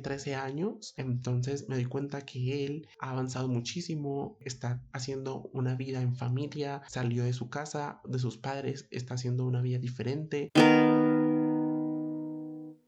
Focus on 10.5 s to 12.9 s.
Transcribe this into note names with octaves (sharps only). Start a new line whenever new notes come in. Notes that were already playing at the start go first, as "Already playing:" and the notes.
D#3 B3 A#4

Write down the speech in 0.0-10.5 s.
13 años. Entonces me doy cuenta que él ha avanzado muchísimo, está haciendo una vida en familia, salió de su casa, de sus padres, está haciendo una vida diferente.